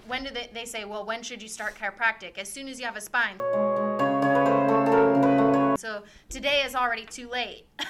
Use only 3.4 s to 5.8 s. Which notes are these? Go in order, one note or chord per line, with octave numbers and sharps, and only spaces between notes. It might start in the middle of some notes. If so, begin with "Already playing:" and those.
Already playing: B2 C#5
G#3
G#3
C#3 C#5
C#3 C#5
B4
A3 C5
A3 A4
A4
F#3 A#4
C#3
B4
A3
C#5